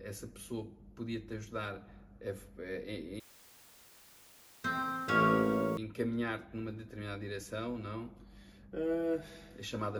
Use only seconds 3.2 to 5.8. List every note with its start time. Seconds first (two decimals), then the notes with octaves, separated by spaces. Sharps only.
4.64 C4
5.08 A1 A#3 C#4 C#5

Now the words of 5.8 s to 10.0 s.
encaminhar-te numa determinada direção, não? Uh, a chamada